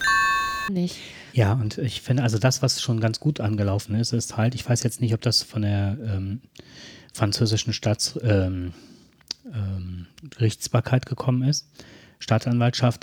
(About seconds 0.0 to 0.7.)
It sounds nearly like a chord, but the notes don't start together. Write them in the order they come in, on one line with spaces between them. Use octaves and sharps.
G6 A6 C#6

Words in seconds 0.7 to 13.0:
nicht. Ja, und ich finde, also das, was schon ganz gut angelaufen ist, ist halt, ich weiß jetzt nicht, ob das von der ähm, französischen Staats, ähm, ähm, Gerichtsbarkeit gekommen ist, Staatsanwaltschaft,